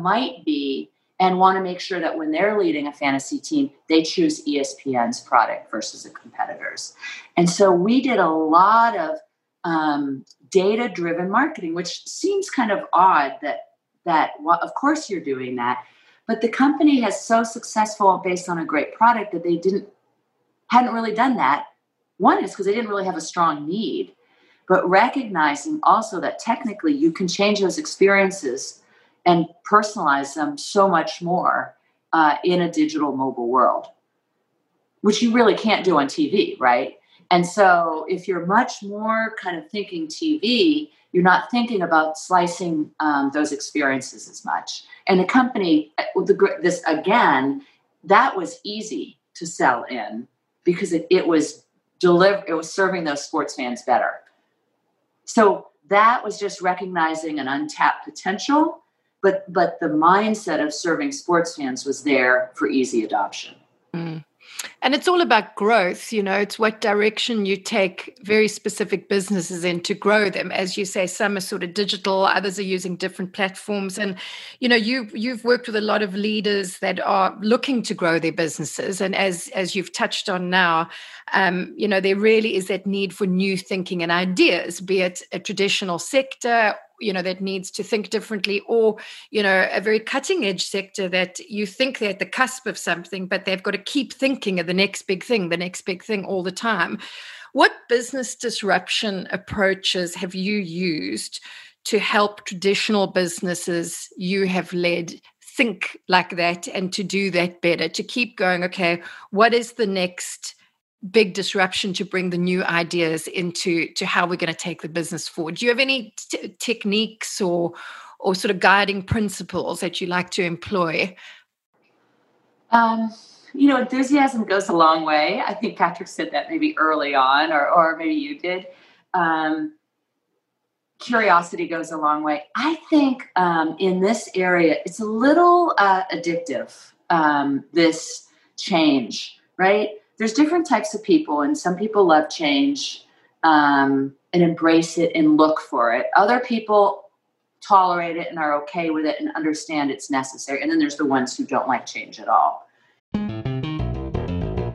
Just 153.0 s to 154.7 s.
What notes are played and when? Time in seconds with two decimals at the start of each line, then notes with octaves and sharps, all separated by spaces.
153.14 G#3
153.29 A2
153.45 C3
153.63 D#3
153.79 A#1
153.94 C2
154.14 D#1
154.28 F2
154.41 G#1
154.57 A#1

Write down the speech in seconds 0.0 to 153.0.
might be, and want to make sure that when they're leading a fantasy team, they choose ESPN's product versus a competitor's. And so we did a lot of um, data driven marketing, which seems kind of odd that that well, of course you're doing that, but the company has so successful based on a great product that they didn't hadn't really done that. One is because they didn't really have a strong need, but recognizing also that technically you can change those experiences and personalize them so much more uh, in a digital mobile world, which you really can't do on TV, right? And so, if you're much more kind of thinking TV, you're not thinking about slicing um, those experiences as much. And the company, uh, this again, that was easy to sell in because it, it was deliver, it was serving those sports fans better. So that was just recognizing an untapped potential, but but the mindset of serving sports fans was there for easy adoption. Mm. And it's all about growth, you know, it's what direction you take very specific businesses in to grow them. As you say, some are sort of digital, others are using different platforms. And, you know, you you've worked with a lot of leaders that are looking to grow their businesses. And as as you've touched on now, um, you know, there really is that need for new thinking and ideas, be it a traditional sector you know that needs to think differently or you know a very cutting edge sector that you think they're at the cusp of something but they've got to keep thinking of the next big thing the next big thing all the time. What business disruption approaches have you used to help traditional businesses you have led think like that and to do that better to keep going okay what is the next big disruption to bring the new ideas into to how we're going to take the business forward. Do you have any t- techniques or or sort of guiding principles that you like to employ? Um, you know enthusiasm goes a long way. I think patrick said that maybe early on or, or maybe you did. Um, curiosity goes a long way. I think um, in this area it's a little uh, addictive um, this change right there's different types of people, and some people love change um, and embrace it and look for it. Other people tolerate it and are okay with it and understand it's necessary. And then there's the ones who don't like change at all,